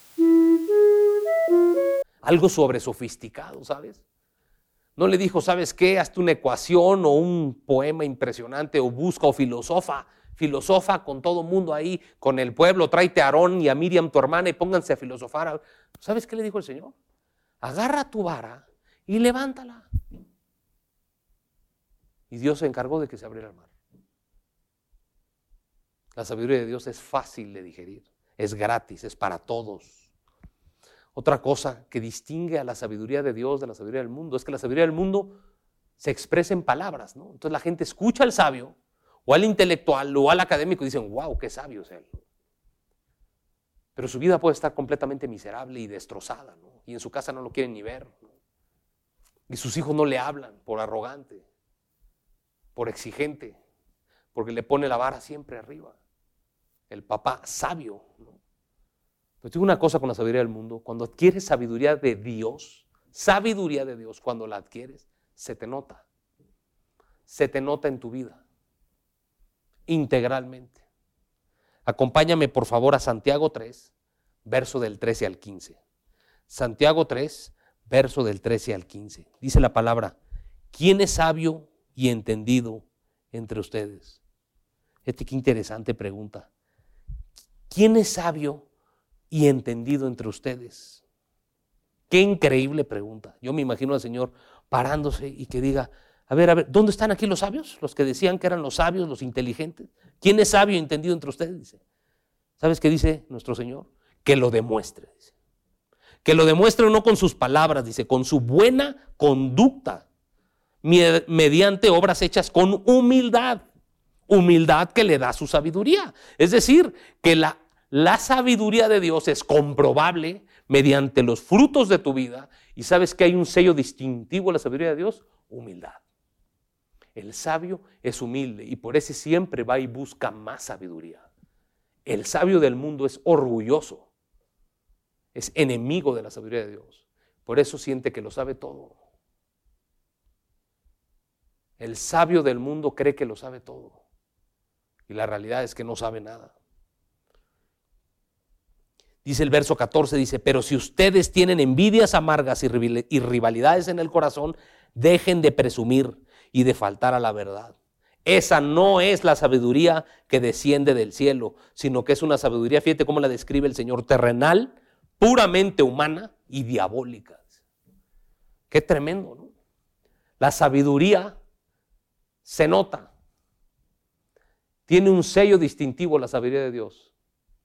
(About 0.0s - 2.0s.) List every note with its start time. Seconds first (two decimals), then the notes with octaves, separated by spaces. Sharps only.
0.18 E4
0.68 G#4
1.25 E5
1.49 F4
1.75 C#5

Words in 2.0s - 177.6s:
algo sobre sofisticado, ¿sabes? No le dijo, ¿sabes qué? Hazte una ecuación o un poema impresionante o busca o filosofa, filosofa con todo mundo ahí, con el pueblo, tráete a Aarón y a Miriam, tu hermana, y pónganse a filosofar. ¿Sabes qué le dijo el Señor? Agarra tu vara y levántala. Y Dios se encargó de que se abriera el mar. La sabiduría de Dios es fácil de digerir, es gratis, es para todos. Otra cosa que distingue a la sabiduría de Dios de la sabiduría del mundo es que la sabiduría del mundo se expresa en palabras, ¿no? Entonces la gente escucha al sabio o al intelectual o al académico y dicen, wow, qué sabio es él. Pero su vida puede estar completamente miserable y destrozada, ¿no? Y en su casa no lo quieren ni ver. Y sus hijos no le hablan por arrogante, por exigente, porque le pone la vara siempre arriba. El papá sabio, ¿no? Pero digo una cosa con la sabiduría del mundo, cuando adquieres sabiduría de Dios, sabiduría de Dios, cuando la adquieres, se te nota. Se te nota en tu vida, integralmente. Acompáñame por favor a Santiago 3, verso del 13 al 15. Santiago 3, verso del 13 al 15. Dice la palabra, ¿quién es sabio y entendido entre ustedes? Este qué interesante pregunta. ¿Quién es sabio y entendido entre ustedes? Qué increíble pregunta. Yo me imagino al Señor parándose y que diga, a ver, a ver, ¿dónde están aquí los sabios? Los que decían que eran los sabios, los inteligentes. ¿Quién es sabio y entendido entre ustedes? Dice. ¿Sabes qué dice nuestro Señor? Que lo demuestre. Dice. Que lo demuestre no con sus palabras, dice, con su buena conducta, mediante obras hechas con humildad. Humildad que le da su sabiduría. Es decir, que la la sabiduría de Dios es comprobable mediante los frutos de tu vida. ¿Y sabes que hay un sello distintivo a la sabiduría de Dios? Humildad. El sabio es humilde y por eso siempre va y busca más sabiduría. El sabio del mundo es orgulloso, es enemigo de la sabiduría de Dios. Por eso siente que lo sabe todo. El sabio del mundo cree que lo sabe todo. Y la realidad es que no sabe nada. Dice el verso 14, dice, pero si ustedes tienen envidias amargas y rivalidades en el corazón, dejen de presumir y de faltar a la verdad. Esa no es la sabiduría que desciende del cielo, sino que es una sabiduría, fíjate cómo la describe el Señor, terrenal, puramente humana y diabólica. Qué tremendo, ¿no? La sabiduría se nota. Tiene un sello distintivo la sabiduría de Dios